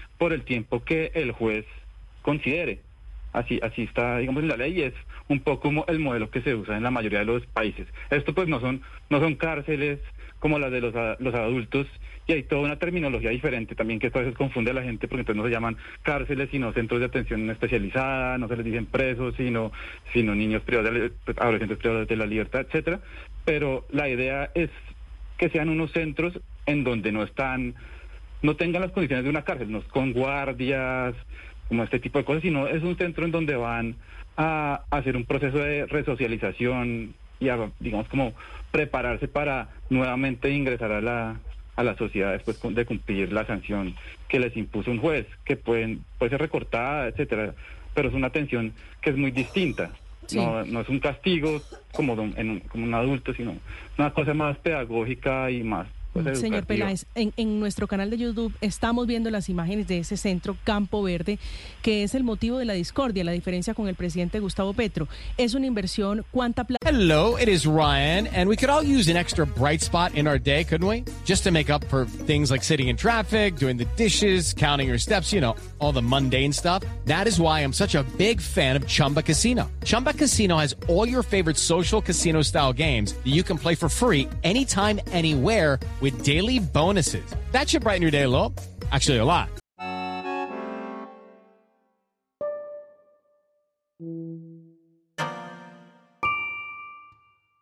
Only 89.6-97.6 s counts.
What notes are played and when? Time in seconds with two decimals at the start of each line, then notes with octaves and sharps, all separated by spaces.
89.79 F#2 F#3 F#5 A5 E6
90.24 C#4 F#4 G#5 A5
90.48 G3 A3 C4
92.41 D5
94.00 E3
95.18 F3 A#3 B3 A#4 C5 D5
96.23 D6 D7 F7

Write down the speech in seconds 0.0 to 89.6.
por el tiempo que el juez considere. Así, así está, digamos, en la ley y es un poco como el modelo que se usa en la mayoría de los países. Esto pues no son, no son cárceles como las de los, los adultos y hay toda una terminología diferente también que esto a veces confunde a la gente porque entonces no se llaman cárceles sino centros de atención especializada, no se les dicen presos sino, sino niños privados de pues, adolescentes privados de la libertad, etcétera. Pero la idea es que sean unos centros en donde no están, no tengan las condiciones de una cárcel, no con guardias, como este tipo de cosas, sino es un centro en donde van a hacer un proceso de resocialización y a, digamos, como prepararse para nuevamente ingresar a la, a la sociedad después de cumplir la sanción que les impuso un juez, que pueden, puede ser recortada, etcétera, pero es una atención que es muy distinta. Sí. No, no es un castigo como, en un, como un adulto, sino una cosa más pedagógica y más, Señor educativa. Peláez, en, en nuestro canal de YouTube estamos viendo las imágenes de ese centro Campo Verde, que es el motivo de la discordia, la diferencia con el presidente Gustavo Petro. Es una inversión, ¿cuánta plata? Hello, it is Ryan, and we could all use an extra bright spot in our day, couldn't we? Just to make up for things like sitting in traffic, doing the dishes, counting your steps, you know, all the mundane stuff. That is why I'm such a big fan of Chumba Casino. Chumba Casino has all your favorite social casino style games that you can play for free anytime, anywhere with daily bonuses. That should brighten your day a little. Actually, a lot.